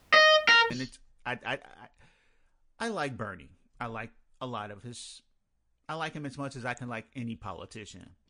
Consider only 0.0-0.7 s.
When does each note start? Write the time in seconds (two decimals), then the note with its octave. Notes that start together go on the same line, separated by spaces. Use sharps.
0.14 D#5
0.49 A#4